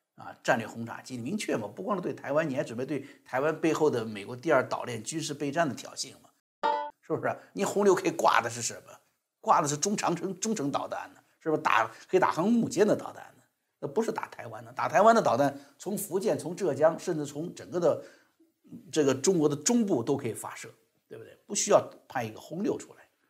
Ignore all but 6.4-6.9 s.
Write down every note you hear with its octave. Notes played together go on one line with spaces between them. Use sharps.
D4 A#4
B4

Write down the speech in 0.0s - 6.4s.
啊战略轰炸机，明确嘛，不光是对台湾，你还准备对台湾背后的美国第二岛链军事备战的挑衅嘛？